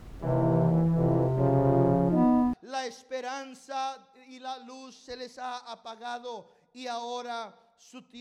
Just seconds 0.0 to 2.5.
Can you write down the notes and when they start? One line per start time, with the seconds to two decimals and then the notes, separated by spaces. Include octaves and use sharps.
0.22 D#2 C3 E3
0.96 F2 C3
1.37 C#3 F3
2.11 B3 D#4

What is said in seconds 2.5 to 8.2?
la esperanza y la luz se les ha apagado y ahora su,